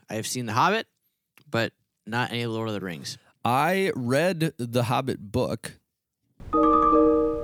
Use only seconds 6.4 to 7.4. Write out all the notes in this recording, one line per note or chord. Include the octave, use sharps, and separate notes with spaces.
D#4 A#4 D5 D#6
D6
D#6
D6
D#4 A#4 D5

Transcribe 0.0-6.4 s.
I have seen The Hobbit, but not any Lord of the Rings. I read the Hobbit book,